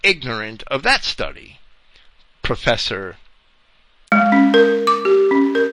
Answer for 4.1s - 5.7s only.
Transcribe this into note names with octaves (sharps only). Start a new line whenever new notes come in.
G#3
C#4
A#4
D6
G4
C#4
A#4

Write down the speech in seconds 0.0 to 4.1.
ignorant of that study. Professor